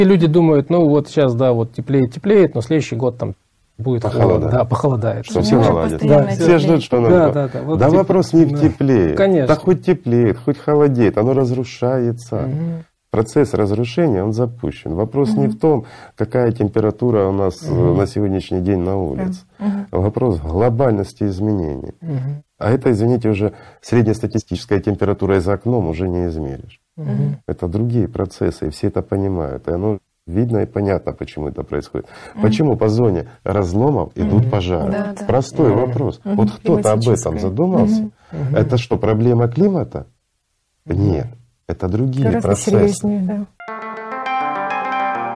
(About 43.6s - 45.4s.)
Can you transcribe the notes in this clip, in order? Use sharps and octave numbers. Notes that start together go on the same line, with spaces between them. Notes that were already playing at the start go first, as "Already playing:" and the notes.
Already playing: F5
A3
A3
A3
C4
C4 G5
D3
G3
C4 G#5
C4
G5
G3
A#2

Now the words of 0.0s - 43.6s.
люди думают, ну вот сейчас, да, вот теплеет, теплеет, но следующий год там будет Похолодает. холод, да, похолодает. Что все наладят. Да, Все ждут, что Да, надо. да, да. Вот да типа- вопрос не в да. теплее. Конечно. Да хоть теплеет, хоть холодеет, оно разрушается. Мгм. Процесс разрушения, он запущен. Вопрос не в том, какая температура у нас э, на сегодняшний день на улице. Вопрос в глобальности изменений. Мгм. А это, извините, уже среднестатистическая температура за окном уже не измеришь. Мгм. Это другие процессы, и все это понимают. И оно видно и понятно, почему это происходит. Почему по зоне разломов идут пожары? Да, да. Простой вопрос. Вот кто-то об этом задумался? Это что, проблема климата? Нет. Это другие Гораздо процессы. серьезнее, да.